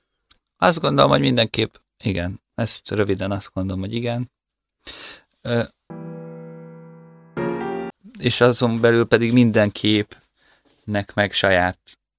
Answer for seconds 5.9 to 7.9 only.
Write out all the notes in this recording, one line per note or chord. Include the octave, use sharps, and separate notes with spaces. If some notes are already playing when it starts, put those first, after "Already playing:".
Already playing: E3 G3 A#3
C#3 F3 A#3 A#4
G4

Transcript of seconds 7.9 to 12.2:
és azon belül pedig minden képnek meg saját,